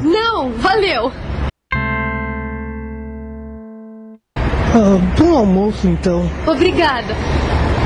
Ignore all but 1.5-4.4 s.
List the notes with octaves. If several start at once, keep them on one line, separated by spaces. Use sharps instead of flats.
C#2 C3 G#3 A3 C5